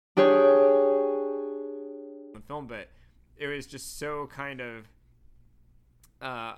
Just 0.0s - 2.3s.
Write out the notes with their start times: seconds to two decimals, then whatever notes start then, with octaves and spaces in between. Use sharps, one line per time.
0.17 D4 G4 G#4 C#5 C#6